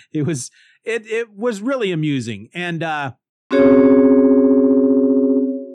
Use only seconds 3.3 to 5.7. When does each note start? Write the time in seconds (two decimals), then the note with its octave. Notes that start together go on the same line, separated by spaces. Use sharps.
3.51 C4 C#4 F#4 G#4 C#5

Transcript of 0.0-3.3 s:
It was it it was really amusing, and uh,